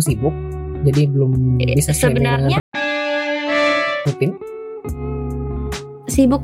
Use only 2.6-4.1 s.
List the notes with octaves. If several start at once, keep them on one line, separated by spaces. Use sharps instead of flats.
D4 G#5
C#5 D5 E5